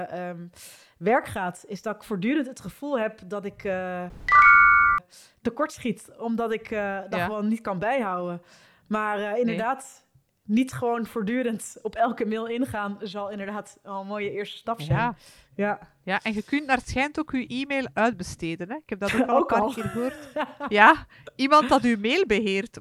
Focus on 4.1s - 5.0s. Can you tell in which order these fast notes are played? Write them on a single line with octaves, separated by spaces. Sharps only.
B6 D6 F#6 F6 C#7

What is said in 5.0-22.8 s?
tekort schiet. Omdat ik dat gewoon niet kan bijhouden. Maar inderdaad, niet gewoon voortdurend op elke mail ingaan... zal inderdaad al een mooie eerste stap zijn. Ja. Ja. ja, en je kunt naar het schijnt ook je e-mail uitbesteden. Hè? Ik heb dat ook al een paar keer gehoord. ja, iemand dat uw mail beheert.